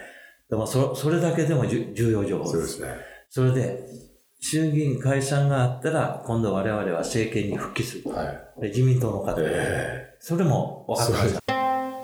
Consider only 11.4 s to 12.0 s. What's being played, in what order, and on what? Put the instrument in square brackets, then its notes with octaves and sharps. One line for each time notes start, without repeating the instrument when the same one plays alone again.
[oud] C4